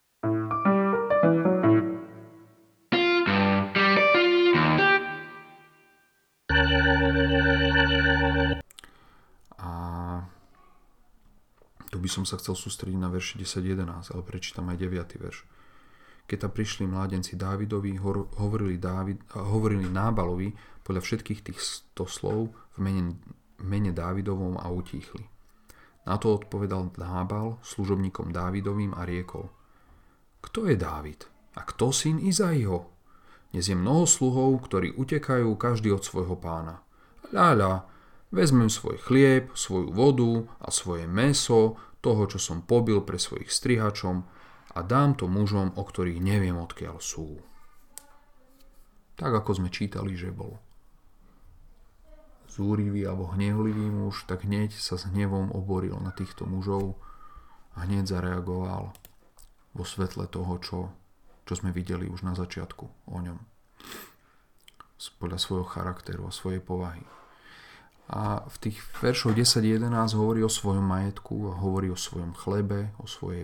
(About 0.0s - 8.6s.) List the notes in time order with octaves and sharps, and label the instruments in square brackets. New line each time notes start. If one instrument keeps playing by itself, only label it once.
[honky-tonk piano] A2
D6
G3
A#4
D5
E3
F#3
A2
[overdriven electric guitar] F4
G2
G3
D5
F4
D#2
G4
[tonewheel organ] D2 C#4 A#4 G5 A5 F#6